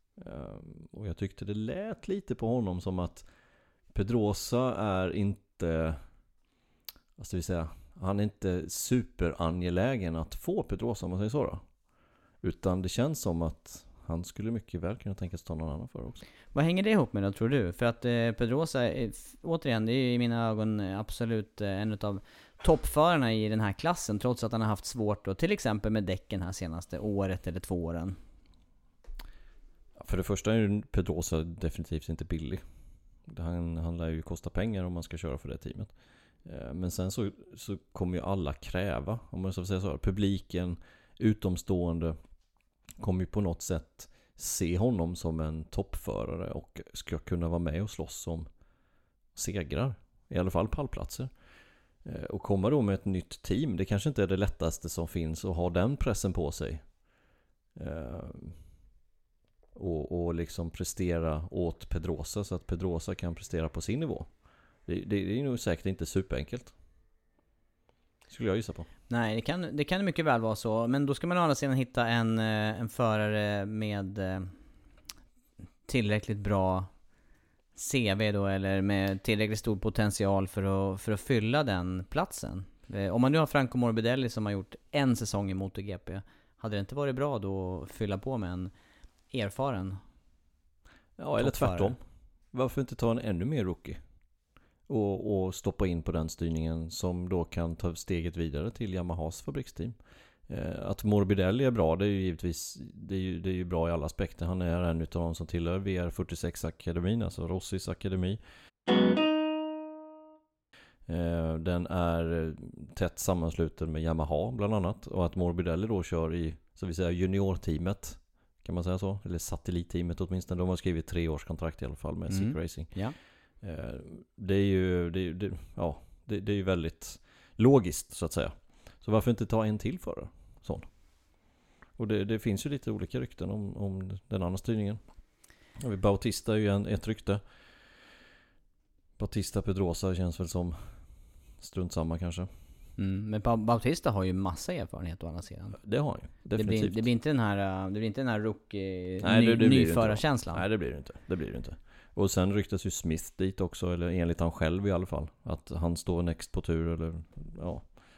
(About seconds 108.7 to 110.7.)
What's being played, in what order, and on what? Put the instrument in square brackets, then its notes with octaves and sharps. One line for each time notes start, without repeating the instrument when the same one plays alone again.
[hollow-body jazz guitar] F#2 G#3 B3 F#4
D#4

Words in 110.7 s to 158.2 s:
Eh, Den är tätt sammansluten med Yamaha bland annat. Och att Morbidelli då kör i, så vi säger juniorteamet. Kan man säga så? Eller satellitteamet åtminstone. De har skrivit tre års kontrakt i alla fall med Mm. Sick Racing. Ja. Eh, Det är ju, det, det, ja, det, det är ju väldigt logiskt så att säga. Så varför inte ta en till för sån? Och det, det finns ju lite olika rykten om, om den andra styrningen. Bautista är ju en, ett rykte. Bautista Pedrosa känns väl som strunt samma kanske. Mm, men Ba- Bautista har ju massa erfarenhet å andra sidan. Det har han ju. Det blir, det blir inte den här, uh, det blir inte den här rookie, Nej, ny, det, det nyförarkänslan. Nej det blir det inte. Det blir det inte. Och sen ryktas ju Smith dit också, eller enligt han själv i alla fall. Att han står next på tur eller ja.